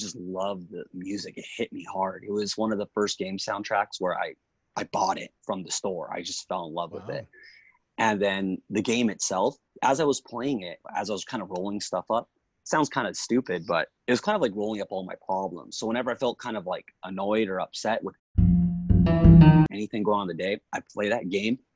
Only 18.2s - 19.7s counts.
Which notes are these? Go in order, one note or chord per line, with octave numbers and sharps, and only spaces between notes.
F3
F3
E3
E3
D#3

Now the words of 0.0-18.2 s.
just loved the music. It hit me hard. It was one of the first game soundtracks where I I bought it from the store. I just fell in love wow. with it. And then the game itself, as I was playing it, as I was kind of rolling stuff up, sounds kind of stupid, but it was kind of like rolling up all my problems. So whenever I felt kind of like annoyed or upset with